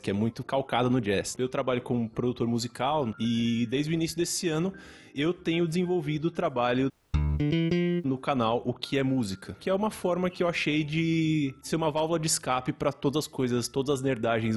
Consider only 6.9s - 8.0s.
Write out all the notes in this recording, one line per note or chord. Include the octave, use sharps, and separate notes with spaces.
D2
D3
E3
F3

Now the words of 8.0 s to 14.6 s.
no canal O que é Música, que é uma forma que eu achei de ser uma válvula de escape para todas as coisas, todas as nerdagens